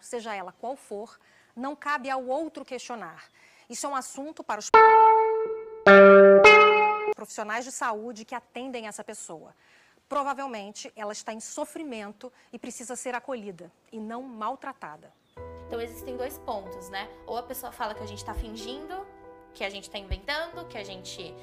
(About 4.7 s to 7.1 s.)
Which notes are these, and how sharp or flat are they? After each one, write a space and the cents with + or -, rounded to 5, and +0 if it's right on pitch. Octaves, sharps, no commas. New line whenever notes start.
A4 +10
G3 +5
G#4 +30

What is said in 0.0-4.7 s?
seja ela qual for, não cabe ao outro questionar. Isso é um assunto para os